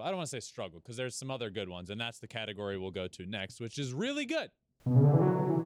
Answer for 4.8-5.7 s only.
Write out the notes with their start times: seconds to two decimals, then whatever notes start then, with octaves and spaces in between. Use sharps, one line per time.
4.86 B2
4.96 C#3
5.04 D3
5.13 E3
5.22 F#3
5.49 E3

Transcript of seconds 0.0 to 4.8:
I don't want to say struggle because there's some other good ones, and that's the category we'll go to next, which is really good.